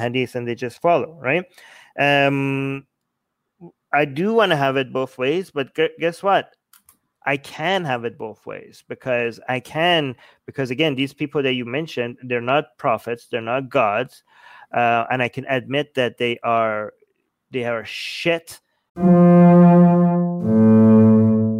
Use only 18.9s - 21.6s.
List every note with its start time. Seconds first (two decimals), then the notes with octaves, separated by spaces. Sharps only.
19.00 F3
20.44 A2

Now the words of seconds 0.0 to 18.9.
hadith and they just follow, right? Um, I do want to have it both ways, but guess what? I can have it both ways because I can, because again, these people that you mentioned, they're not prophets, they're not gods, uh, and I can admit that they are, they are shit,